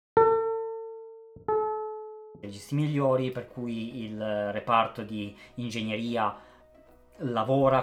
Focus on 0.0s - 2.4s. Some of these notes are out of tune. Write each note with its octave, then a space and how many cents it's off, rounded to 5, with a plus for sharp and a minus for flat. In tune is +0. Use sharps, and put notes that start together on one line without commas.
A4 +35
A4 -35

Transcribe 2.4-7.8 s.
i registi migliori, per cui il reparto di ingegneria lavora